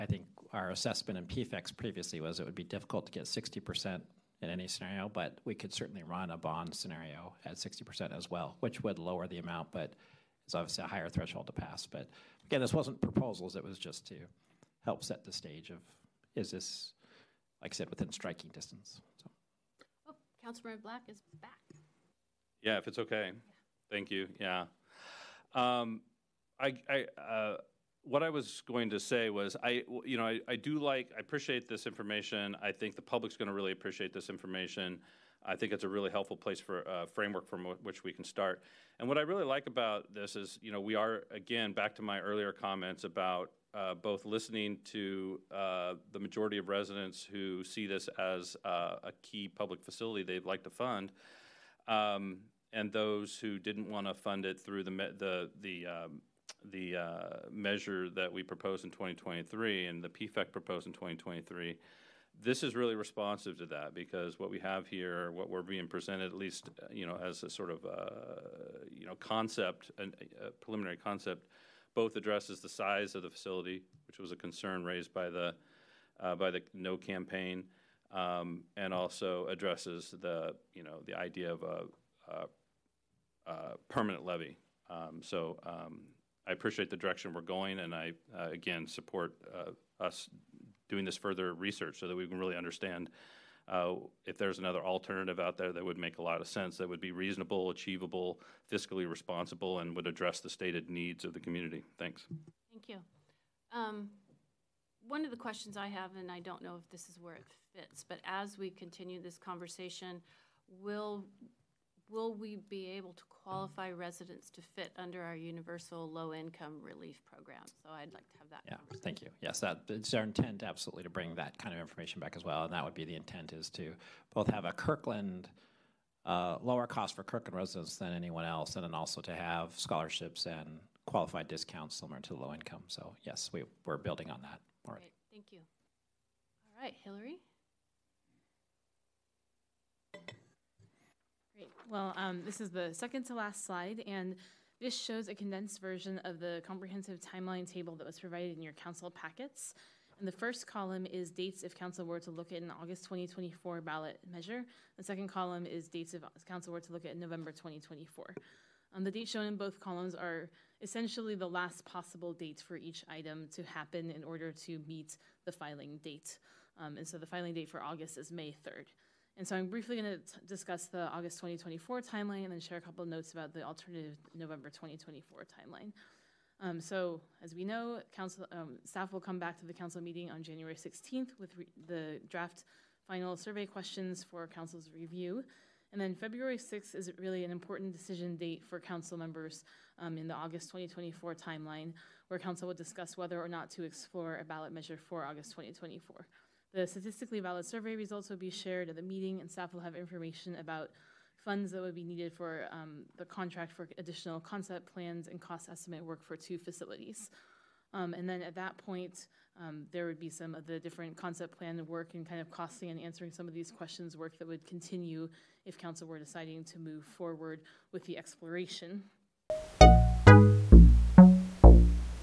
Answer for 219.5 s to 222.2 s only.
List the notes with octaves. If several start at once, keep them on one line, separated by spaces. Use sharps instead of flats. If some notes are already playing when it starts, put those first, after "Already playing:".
Already playing: D#5
A#1 D#5 F#5
G#2 G#4 B4
A#1
F#3
A#1